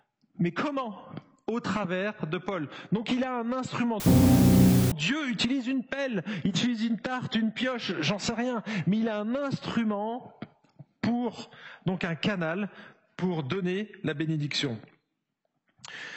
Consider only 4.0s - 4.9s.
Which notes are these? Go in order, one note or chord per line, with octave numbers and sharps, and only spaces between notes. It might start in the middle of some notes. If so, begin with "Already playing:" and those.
B1 F#2 C3